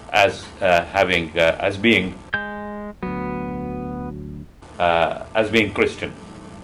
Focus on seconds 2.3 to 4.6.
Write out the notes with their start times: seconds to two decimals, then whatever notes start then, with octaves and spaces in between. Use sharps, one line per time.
2.34 G#3 G6
3.03 D2 F#3 B3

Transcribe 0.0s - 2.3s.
as uh, having uh, as being